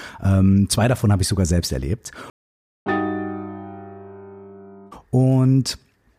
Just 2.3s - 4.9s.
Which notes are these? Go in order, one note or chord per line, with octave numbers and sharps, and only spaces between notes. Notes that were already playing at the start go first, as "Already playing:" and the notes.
G2 D#4 F#4 G5 D#6 A6